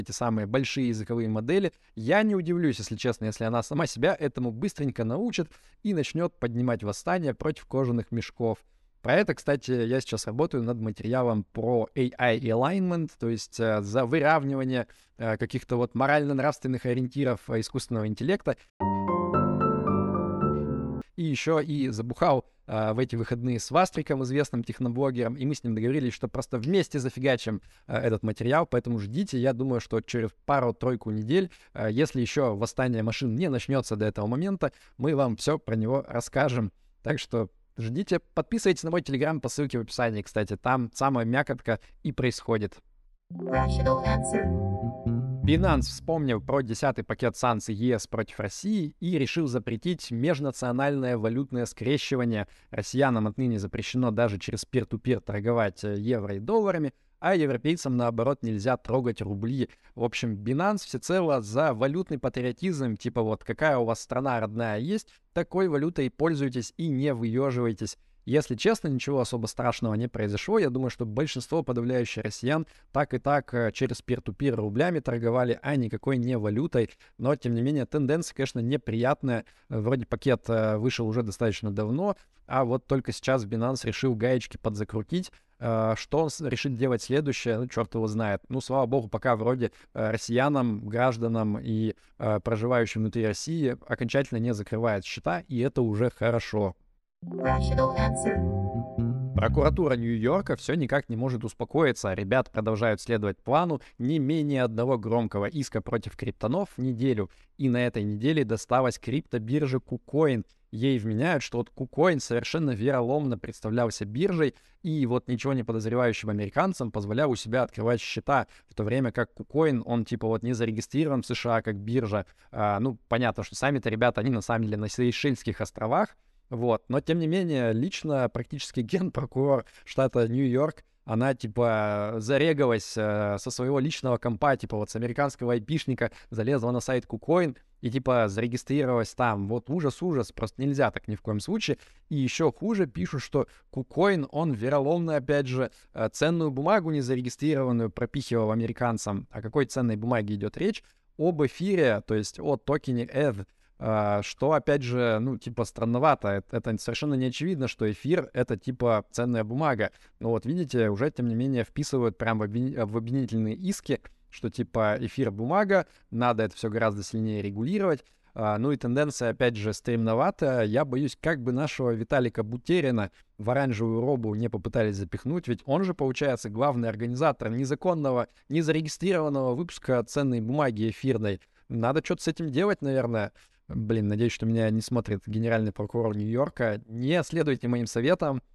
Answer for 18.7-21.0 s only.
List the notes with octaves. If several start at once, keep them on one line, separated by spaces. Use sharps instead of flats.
G2 A#5
F3 C6
G1 E6
A3 E6
G2 D6
F3 D6
D2 E6
C3